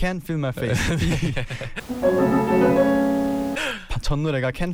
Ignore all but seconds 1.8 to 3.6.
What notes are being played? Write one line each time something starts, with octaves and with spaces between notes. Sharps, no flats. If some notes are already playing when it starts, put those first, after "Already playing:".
B3
F#2 C#5
C#3 A3 C#4 A4
C#3 A4
F#3 A3 C#4 A4
C#3 B4
A3 C#4 C#5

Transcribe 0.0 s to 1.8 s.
Can't Feel My Face.